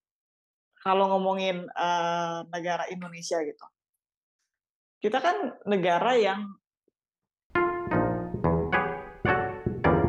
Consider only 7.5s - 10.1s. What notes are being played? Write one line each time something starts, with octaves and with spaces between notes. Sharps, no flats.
F4 A4
A#1 F3 D#4
E2
G4 G#4 B4 C#5 F#5
F#4 A4 C#5 D5 F#5
G1 E2 C#3 G3 A#3 D5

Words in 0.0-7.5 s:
Kalau ngomongin eh, negara Indonesia gitu, kita kan negara yang